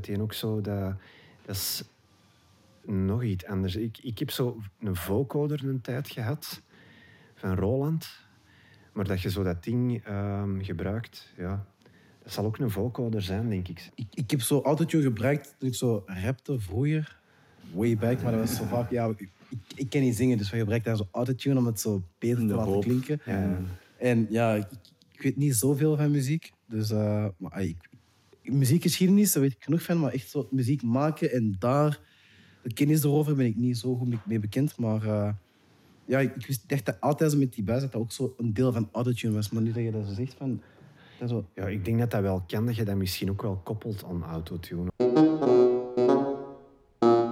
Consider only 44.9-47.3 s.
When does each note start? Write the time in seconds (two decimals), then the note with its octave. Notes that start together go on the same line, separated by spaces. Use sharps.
45.00 B2
45.15 D#3
45.41 C#3
45.45 B2
45.97 B2
46.08 C#3
47.02 A#2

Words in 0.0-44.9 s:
die ook zo... Dat, dat is nog iets anders. Ik, ik heb zo een vocoder een tijd gehad van Roland. Maar dat je zo dat ding ehm, gebruikt, ja... Dat zal ook een vocoder zijn, denk ik. Ik, ik heb zo autotune gebruikt toen ik zo rapte vroeger. Way back, maar dat was zo vaak... Ja, ik, ik kan niet zingen, dus we gebruikten dan zo autotune om het zo beter te laten hoop. klinken. Ja. En ja, ik, weet niet zoveel van muziek. Dus uh, maar, ik, muziekgeschiedenis, daar weet ik genoeg van. Maar echt zo muziek maken en daar de kennis erover ben ik niet zo goed mee bekend. Maar uh, ja, ik, echt dat altijd met die buis dat dat ook zo een deel van autotune was. Maar nu dat je dat zo zegt van... Zo... Ja, ik denk dat dat wel kan, dat je dat misschien ook wel koppelt aan autotune